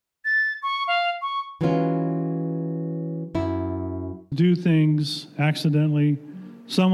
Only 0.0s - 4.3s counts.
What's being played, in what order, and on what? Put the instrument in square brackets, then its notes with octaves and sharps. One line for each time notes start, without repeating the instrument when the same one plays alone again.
[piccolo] A6
C#6
F5
C#6
[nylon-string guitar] E3 F#3 G#3 B3 C#4 F4
F#2 E4